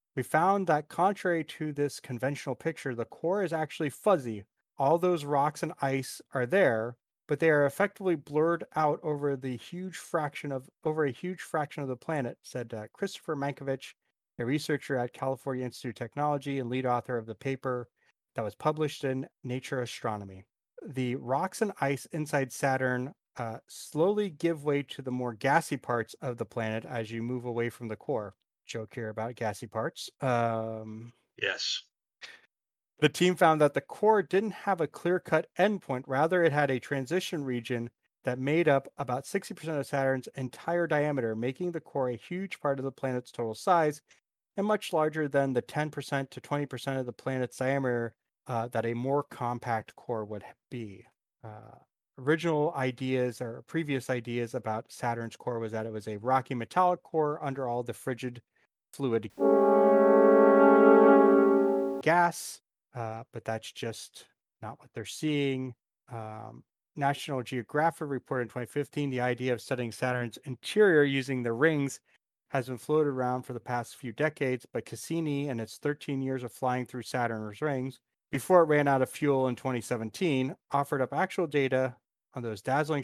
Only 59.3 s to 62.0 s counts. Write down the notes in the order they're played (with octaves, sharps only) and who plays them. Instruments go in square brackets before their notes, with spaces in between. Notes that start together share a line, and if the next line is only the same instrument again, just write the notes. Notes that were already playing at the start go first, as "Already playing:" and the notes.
[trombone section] G#3 A3 C#4 G4 A4